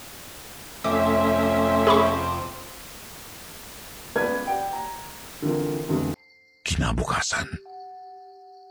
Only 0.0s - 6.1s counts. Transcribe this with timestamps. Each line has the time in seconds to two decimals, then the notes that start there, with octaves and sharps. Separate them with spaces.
0.84 F2 C3 A3 C#4 E5 D6
1.87 G#4 B5 C#6
4.16 C#2 B3 B4 D5 G#6
4.47 D5 F#5 G5
4.73 A#5
5.42 D3 E3 F3 C4 A#4
5.89 F2 G#2 B2 D3 E3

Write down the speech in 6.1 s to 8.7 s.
kinabukasan.